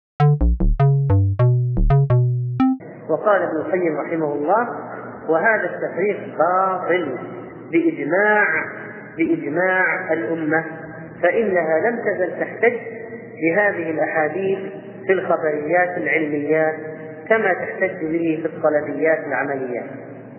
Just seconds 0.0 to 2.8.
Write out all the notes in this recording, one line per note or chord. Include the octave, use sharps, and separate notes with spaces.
D3
A#1
D1
C#3
G2
B2
D1
C#3
B2
C4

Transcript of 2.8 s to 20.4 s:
وقال ابن القيم رحمه الله وهذا التفريق باطل بإجماع بإجماع الأمة فإنها لم تزل تحتج بهذه الأحاديث في الخبريات العلميات كما تحتج به في الطلبيات العمليات